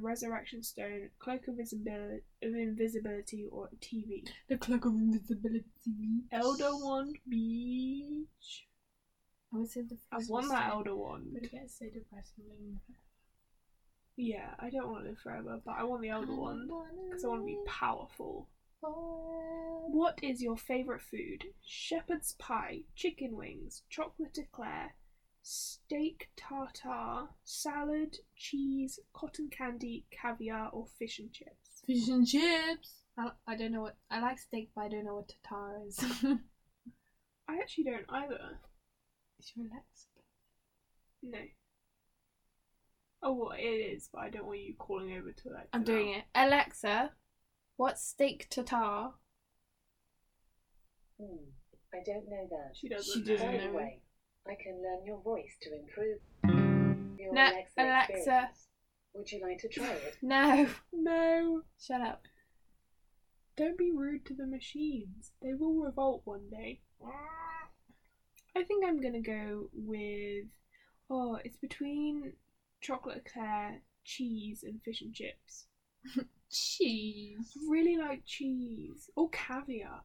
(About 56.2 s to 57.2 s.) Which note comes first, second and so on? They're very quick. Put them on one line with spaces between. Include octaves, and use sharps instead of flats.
G2 F3 C#3 G3